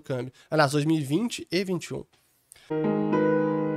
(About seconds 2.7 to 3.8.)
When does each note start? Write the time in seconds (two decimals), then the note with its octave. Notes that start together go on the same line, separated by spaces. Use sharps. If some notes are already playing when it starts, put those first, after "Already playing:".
Already playing: D#3 A#4
2.84 G#3
3.12 D#3 B4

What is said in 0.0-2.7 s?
câmbio. Aliás, 2020 e 2021.